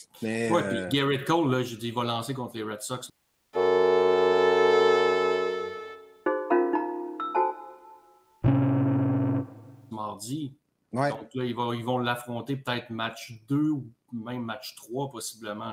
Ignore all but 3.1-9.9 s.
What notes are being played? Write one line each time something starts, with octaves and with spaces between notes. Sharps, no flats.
F#2 A4
D#4 F#4 G#4 C5
C#4 D#4 F4 A#4 F5 A#5
D#4 A#5
E6
F#4 A4 C5 G#5 A5
A2 C3 C#4